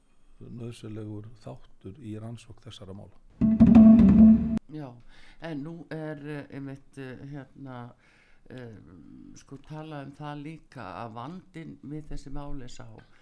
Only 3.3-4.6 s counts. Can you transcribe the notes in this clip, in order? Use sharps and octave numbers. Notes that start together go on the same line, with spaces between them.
A3
A3
G3
A3
G3
F3
A3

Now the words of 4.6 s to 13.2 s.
Já, en nú er uh, einmitt uh, hérna sko tala um það líka að vandin við þessi máli sá